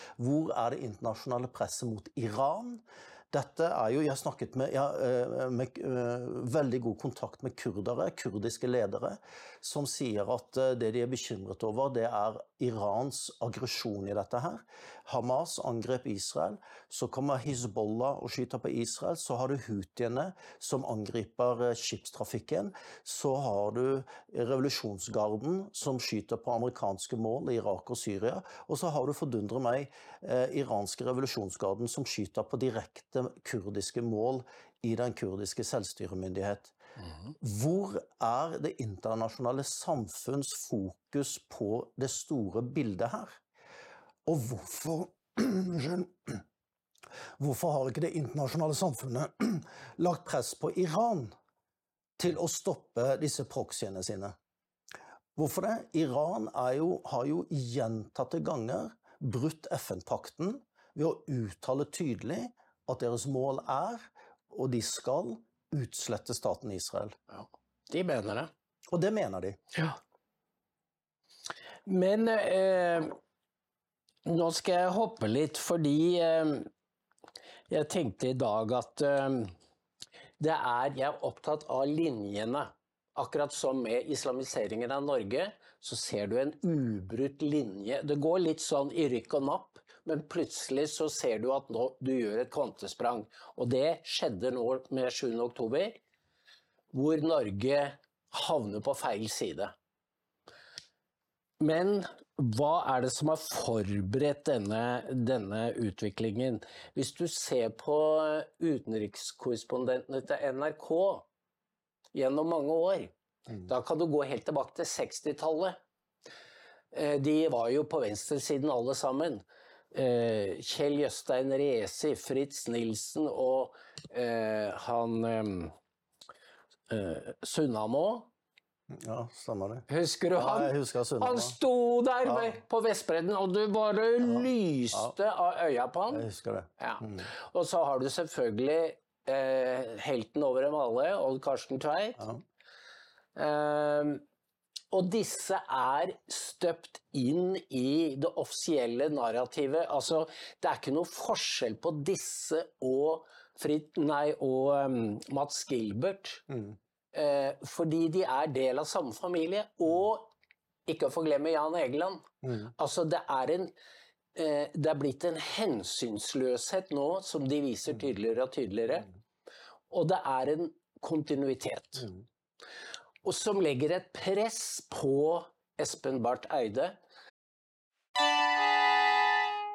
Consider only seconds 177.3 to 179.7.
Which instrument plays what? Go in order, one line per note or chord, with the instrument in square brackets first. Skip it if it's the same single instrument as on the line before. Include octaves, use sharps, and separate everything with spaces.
[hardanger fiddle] D4 D5 [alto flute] F#5 [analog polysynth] A5 B5
[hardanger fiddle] G#4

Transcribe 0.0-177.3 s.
Hvor er det internasjonale presset mot Iran? Dette er jo, Jeg har snakket med, ja, eh, med uh, veldig god kontakt med kurdere, kurdiske ledere, som sier at uh, det de er bekymret over, det er Irans aggresjon i dette her. Hamas angrep Israel. Så kommer Hizbollah og skyter på Israel. Så har du houthiene som angriper skipstrafikken. Så har du revolusjonsgarden som skyter på amerikanske mål i Irak og Syria. Og så har du, fordundre meg, iranske revolusjonsgarden som skyter på direkte bestemte kurdiske mål i den kurdiske selvstyremyndighet. Mm. Hvor er det internasjonale samfunns fokus på det store bildet her? Og hvorfor Hvorfor har ikke det internasjonale samfunnet lagt press på Iran til å stoppe disse proxyene sine? Hvorfor det? Iran jo, har jo gjentatte ganger brutt FN-pakten ved å uttale tydelig at deres mål er, og de skal, utslette staten Israel. Ja, De mener det. Og det mener de. Ja. Men eh, nå skal jeg hoppe litt, fordi eh, jeg tenkte i dag at eh, det er Jeg er opptatt av linjene. Akkurat som med islamiseringen av Norge, så ser du en ubrutt linje. Det går litt sånn i rykk og napp, men plutselig så ser du at nå, du gjør et kvantesprang. Og det skjedde nå med 7.10, hvor Norge havner på feil side. Men hva er det som har forberedt denne, denne utviklingen? Hvis du ser på utenrikskorrespondentene til NRK, gjennom mange år. Mm. Da kan du gå helt tilbake til 60-tallet. Eh, de var jo på venstresiden alle sammen. Eh, Kjell Jøstein Resi, Fritz Nilsen og eh, han eh, eh, Ja, stemmer det. Husker du Ja, han? jeg husker. Han sto der ja. på Vestbredden, og du bare lyste av øya på han. Jeg husker det. Ja. Og så har du selvfølgelig eh, helten over dem alle, Odd Karsten Tveit. Ja. Eh, og disse er støpt inn i det offisielle narrativet. Altså, det er ikke noe forskjell på disse og, Frit, nei, og um, Mats Gilbert. Eh, fordi de er del av samme familie. Og ikke å forglemme Jan Egeland. Altså, det er en eh, det er blitt en hensynsløshet nå som de viser tydeligere og tydeligere. Og det er en kontinuitet. Og som legger et press på Espen Barth Eide.